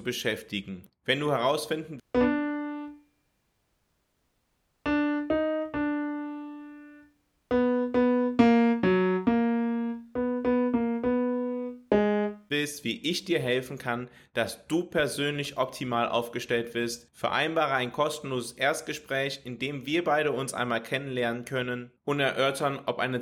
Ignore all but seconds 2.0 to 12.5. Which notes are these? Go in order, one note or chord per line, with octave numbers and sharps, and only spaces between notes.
B3
D4
D4
D#4
D4
B3
B3
A#3
F#3
A#3
B3
B3
A#3
B3
G#3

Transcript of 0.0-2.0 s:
beschäftigen. Wenn du herausfinden